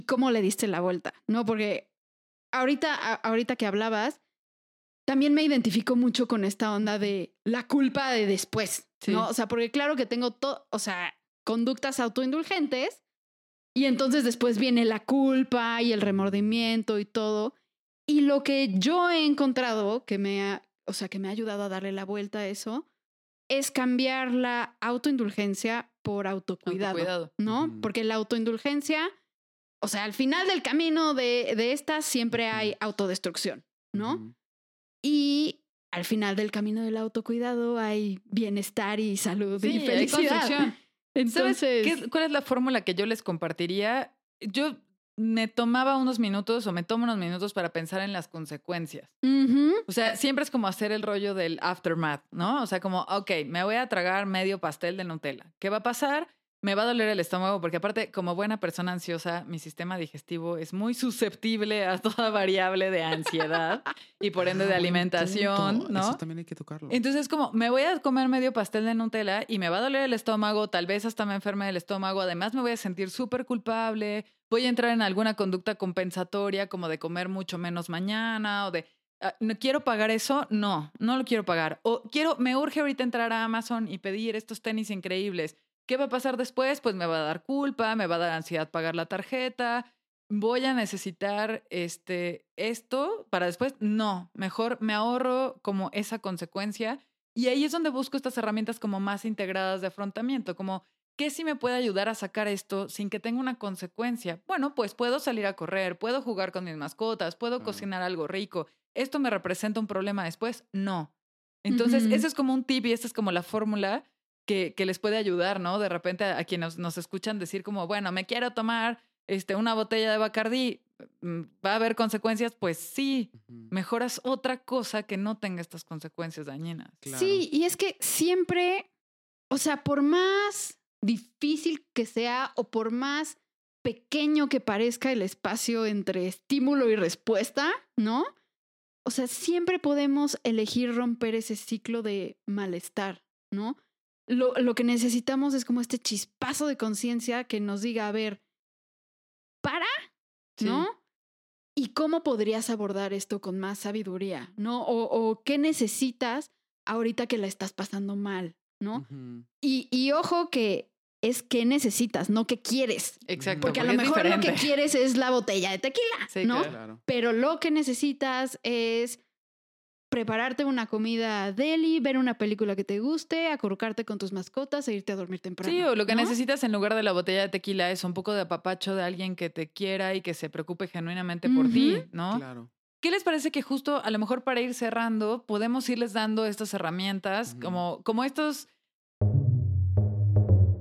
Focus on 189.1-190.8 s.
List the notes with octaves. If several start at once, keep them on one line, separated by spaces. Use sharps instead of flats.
G#2
C#3
B2
F#2
G#2
G#2
F#2